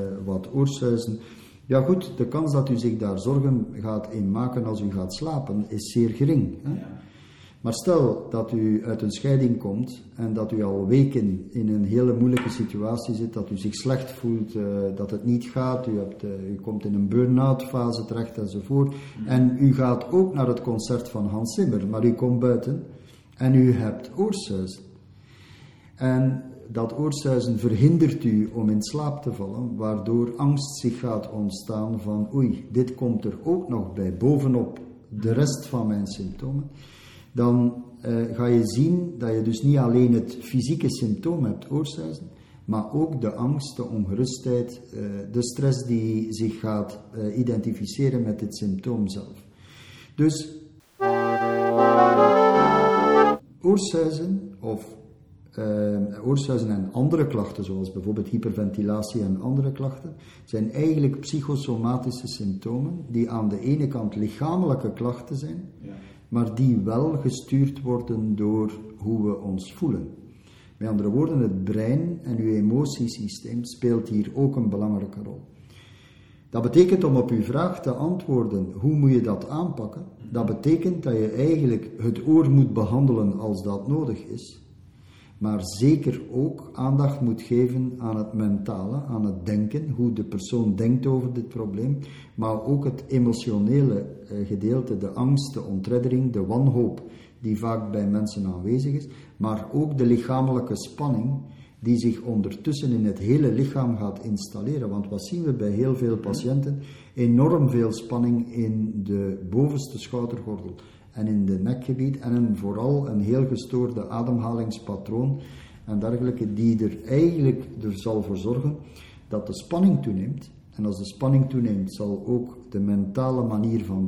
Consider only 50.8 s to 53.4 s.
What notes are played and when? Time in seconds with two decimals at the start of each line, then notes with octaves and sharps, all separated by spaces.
51.01 A#2 G4
51.39 A#2
51.77 C4 G4
51.96 F#4
52.16 G3 G#4
52.35 A4
52.53 D2 A4
52.92 D2
53.15 G4
53.23 G#4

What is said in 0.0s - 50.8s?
wat oorsuizen. Ja goed, de kans dat u zich daar zorgen gaat in maken als u gaat slapen is zeer gering. Hè? Maar stel dat u uit een scheiding komt en dat u al weken in een hele moeilijke situatie zit, dat u zich slecht voelt, uh, dat het niet gaat, u, hebt, uh, u komt in een burn-out fase terecht enzovoort. En u gaat ook naar het concert van Hans Zimmer, maar u komt buiten en u hebt oorsuizen. En dat oorsuizen verhindert u om in slaap te vallen, waardoor angst zich gaat ontstaan van oei, dit komt er ook nog bij, bovenop de rest van mijn symptomen dan uh, ga je zien dat je dus niet alleen het fysieke symptoom hebt, oorsuizen, maar ook de angst, de ongerustheid, uh, de stress die zich gaat uh, identificeren met dit symptoom zelf. Dus